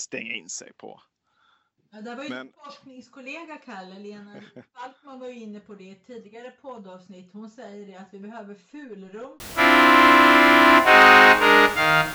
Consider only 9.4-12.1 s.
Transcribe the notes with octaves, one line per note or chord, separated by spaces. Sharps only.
C4 D4 E4 F4
G#3 C4 D#4 F#4
G#3 D4 A#4
D#3 F5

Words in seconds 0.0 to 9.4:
stänga in sig på. Ja, där var ju Men... forskningskollega Kalle, Lena Falkman var ju inne på det i ett tidigare poddavsnitt. Hon säger det att vi behöver fulrum